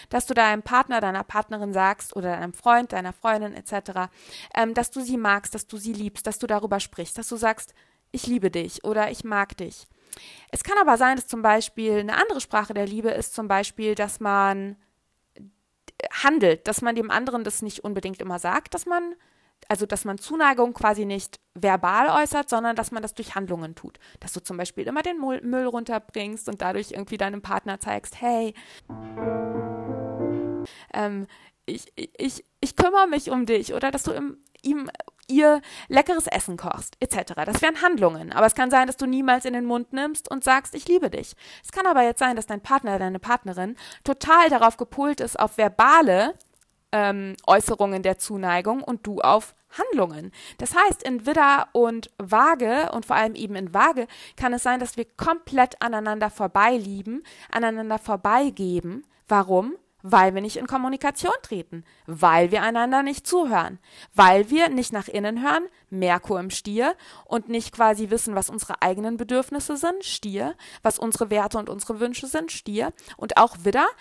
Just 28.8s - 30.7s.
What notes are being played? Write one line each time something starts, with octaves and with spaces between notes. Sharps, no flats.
A2
A3
A2 A#3
A2 A#3
A2 C4
A#2 D4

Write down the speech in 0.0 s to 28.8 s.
dass du deinem Partner, deiner Partnerin sagst oder deinem Freund, deiner Freundin etc., ähm, dass du sie magst, dass du sie liebst, dass du darüber sprichst, dass du sagst, ich liebe dich oder ich mag dich. Es kann aber sein, dass zum Beispiel eine andere Sprache der Liebe ist, zum Beispiel, dass man handelt, dass man dem anderen das nicht unbedingt immer sagt, dass man, also dass man Zuneigung quasi nicht verbal äußert, sondern dass man das durch Handlungen tut. Dass du zum Beispiel immer den Müll runterbringst und dadurch irgendwie deinem Partner zeigst, hey,